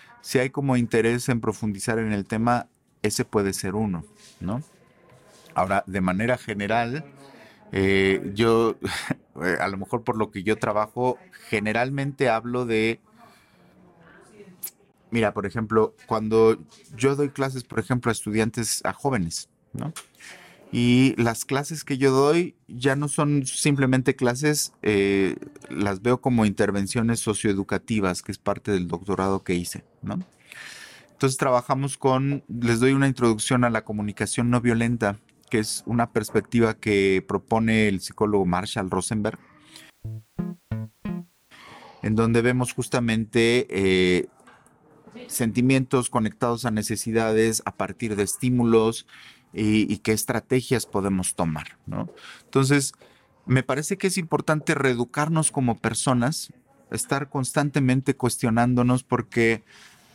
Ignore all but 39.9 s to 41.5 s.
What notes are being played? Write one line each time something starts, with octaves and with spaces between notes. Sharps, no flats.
A2
F3 G#3
A2
F3 G#3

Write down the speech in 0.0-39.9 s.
si hay como interés en profundizar en el tema, ese puede ser uno, ¿no? Ahora, de manera general, eh, yo, eh, a lo mejor por lo que yo trabajo, generalmente hablo de Mira, por ejemplo, cuando yo doy clases, por ejemplo, a estudiantes, a jóvenes, ¿no? Y las clases que yo doy ya no son simplemente clases, eh, las veo como intervenciones socioeducativas, que es parte del doctorado que hice, ¿no? Entonces trabajamos con, les doy una introducción a la comunicación no violenta, que es una perspectiva que propone el psicólogo Marshall Rosenberg,